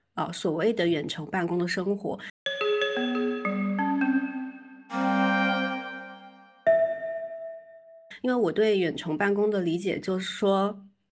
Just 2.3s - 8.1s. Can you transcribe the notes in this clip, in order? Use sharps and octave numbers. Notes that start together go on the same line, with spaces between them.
C#5
G#4
C#5
B3
G#4
G3
C#4
C4
G3 A#3 C4 G5
E5